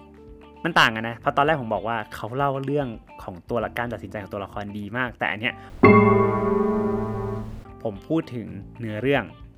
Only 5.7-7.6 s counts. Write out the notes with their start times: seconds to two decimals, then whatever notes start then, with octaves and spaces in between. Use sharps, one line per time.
5.83 A2 G3 G#3 C#6 C7 E7